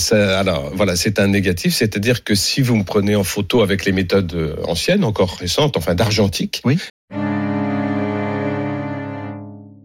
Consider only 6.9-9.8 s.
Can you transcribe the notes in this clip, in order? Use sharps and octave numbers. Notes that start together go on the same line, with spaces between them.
G#2 C#3 D4